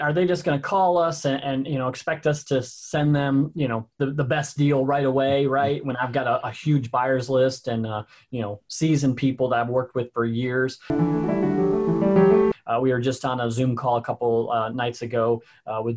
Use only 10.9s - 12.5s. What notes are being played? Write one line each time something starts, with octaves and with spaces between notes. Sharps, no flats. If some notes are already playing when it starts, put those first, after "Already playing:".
Already playing: D3 E4
E3
A3
F#4
G3 E4
D3 F#4
F#3 G4
A3
E3
G3
F#3 G4
A3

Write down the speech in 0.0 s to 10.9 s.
Are they just going to call us and, and, you know expect us to send them you know the, the best deal right away, right? When I've got a, a huge buyers list and uh, you know seasoned people that I've worked with for years.